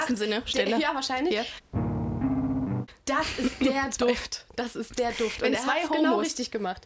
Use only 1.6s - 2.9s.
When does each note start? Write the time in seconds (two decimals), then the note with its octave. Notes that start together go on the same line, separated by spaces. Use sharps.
1.73 C2 G2 A#2 D#3
2.21 G#1 C#2 C4 C#4
2.67 G2 B2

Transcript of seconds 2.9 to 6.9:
Das ist der Duft. Das ist der Duft. Wenn und er zwei genau Homos- richtig gemacht.